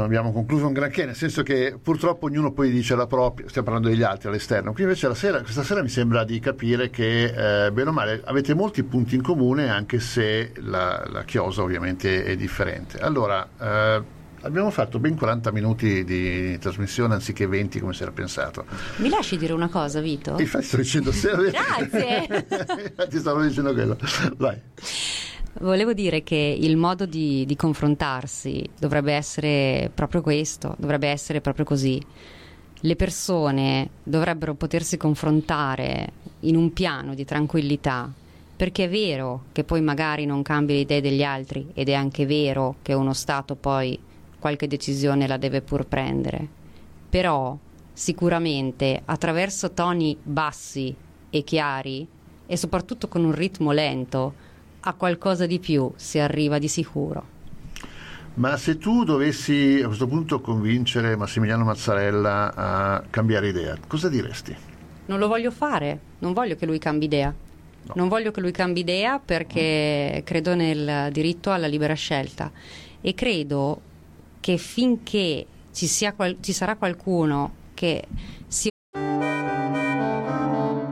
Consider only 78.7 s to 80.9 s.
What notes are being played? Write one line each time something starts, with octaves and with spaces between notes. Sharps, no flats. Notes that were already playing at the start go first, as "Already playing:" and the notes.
D3 G4
B4 D#5 G5
C#3 G4
C#3 B4 D#5 G5
A3
C#3
D3 C4 D#4
C#3
A3